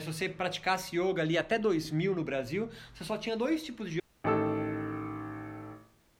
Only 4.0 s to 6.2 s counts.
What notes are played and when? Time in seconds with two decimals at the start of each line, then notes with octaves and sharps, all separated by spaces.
4.24 A1 D#3 A4 E6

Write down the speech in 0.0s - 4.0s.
Se você praticasse yoga ali até 2000 no Brasil, você só tinha dois tipos de